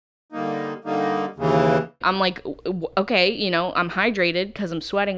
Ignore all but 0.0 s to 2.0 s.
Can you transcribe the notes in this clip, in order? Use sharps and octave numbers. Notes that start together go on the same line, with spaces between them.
D3 G3 A#3 D#4
D3 G3 A#3 D#4
D#2 C#3 E3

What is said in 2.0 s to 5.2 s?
I'm like okay, you know, I'm hydrated cuz I'm sweating